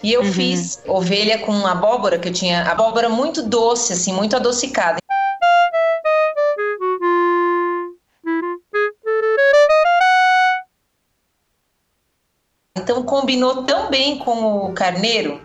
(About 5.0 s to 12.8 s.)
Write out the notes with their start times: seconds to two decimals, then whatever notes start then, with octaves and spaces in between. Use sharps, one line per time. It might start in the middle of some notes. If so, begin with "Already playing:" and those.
5.10 G5
5.42 F5
5.73 E5
6.05 D#5
6.37 D5
6.58 G#4
6.79 F#4
7.00 F4
8.26 E4
8.42 F4
8.74 G#4
9.06 A4
9.22 A4
9.38 C#5
9.53 D5
9.69 D#5
9.85 F5
10.01 F#5